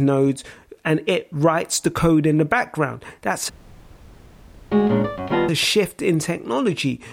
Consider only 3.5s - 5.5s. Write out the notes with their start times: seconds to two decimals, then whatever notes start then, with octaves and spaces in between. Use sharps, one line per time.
4.71 D2 G#3 F#4
4.89 A#2 C#3 G#3 D4
5.04 D5
5.18 F#2
5.30 D#3 G3 B3 F4 D#5 A5